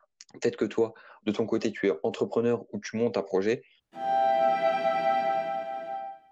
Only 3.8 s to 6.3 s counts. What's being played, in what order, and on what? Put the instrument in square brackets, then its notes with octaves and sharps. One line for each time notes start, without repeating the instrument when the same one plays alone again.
[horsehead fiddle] E5 G5